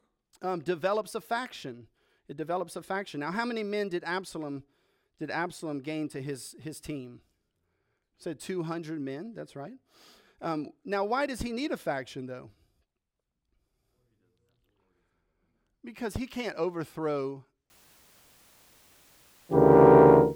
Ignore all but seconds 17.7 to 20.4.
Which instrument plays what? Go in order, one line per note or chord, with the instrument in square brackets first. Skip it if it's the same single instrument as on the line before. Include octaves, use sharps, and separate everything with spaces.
[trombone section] D2 C#3 E3 G4 A#4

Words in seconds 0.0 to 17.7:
um, develops a faction. It develops a faction. Now, how many men did Absalom did Absalom gain to his, his team? Said 200 men, that's right. Um, now, why does he need a faction, though? Because he can't overthrow